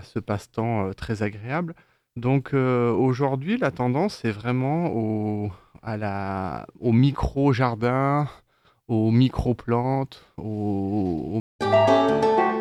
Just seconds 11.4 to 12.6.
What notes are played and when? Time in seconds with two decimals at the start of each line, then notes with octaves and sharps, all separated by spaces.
11.61 G#2 G4 G5
11.72 E5 A#5
11.87 C#4 G4 A4
12.08 D2
12.22 A3 A4
12.37 F#4 G4 C5